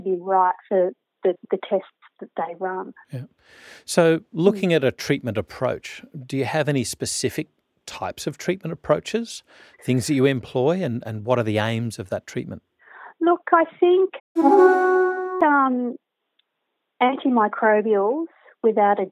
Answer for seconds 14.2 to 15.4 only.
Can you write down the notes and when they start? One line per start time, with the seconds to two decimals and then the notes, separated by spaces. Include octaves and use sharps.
14.36 E4
14.42 C#4
14.49 G4
14.56 F#4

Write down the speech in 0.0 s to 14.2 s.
be right for the, the tests that they run. Yeah. So, looking mm. at a treatment approach, do you have any specific types of treatment approaches, things that you employ, and, and what are the aims of that treatment? Look, I think